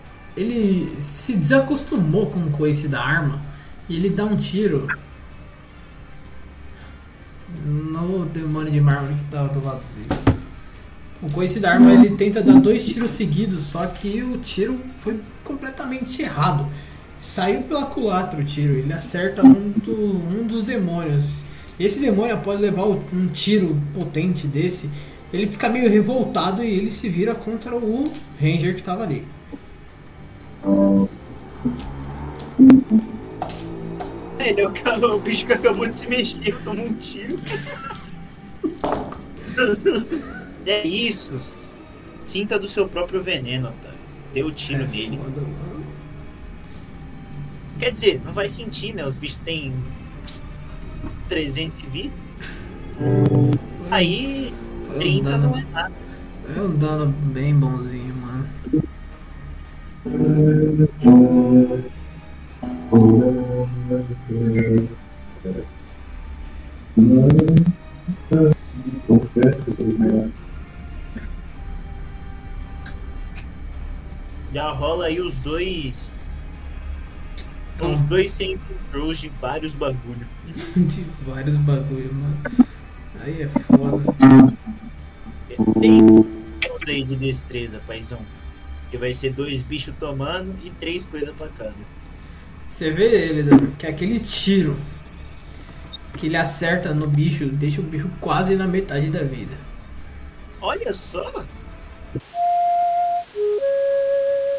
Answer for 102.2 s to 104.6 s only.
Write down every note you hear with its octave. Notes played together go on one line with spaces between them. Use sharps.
F5
G#4
C#5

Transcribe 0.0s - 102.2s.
ele se desacostumou com o coice da arma. Ele dá um tiro no demônio de mármore que tá do lado dele. O coice da arma ele tenta dar dois tiros seguidos, só que o tiro foi completamente errado. Saiu pela culatra o tiro, ele acerta um, do, um dos demônios. Esse demônio, após levar um tiro potente desse, ele fica meio revoltado e ele se vira contra o Ranger que estava ali. Ele, o, bicho que acabou de se mexer, tomou um tiro. é isso. Sinta do seu próprio veneno, Otávio. Dê o tiro É nele. foda. Quer dizer, não vai sentir, né? Os bichos têm 300 de vida. Aí, Foi um 30 não é nada. é um dano bem bonzinho, mano. Já rola aí os dois. Os dois sempre throws de vários bagulho. De vários bagulho, mano. Aí é foda. Seis aí de destreza, paizão. Que vai ser dois bichos tomando e três coisas pra cada. Você vê ele, que aquele tiro que ele acerta no bicho deixa o bicho quase na metade da vida. Olha só!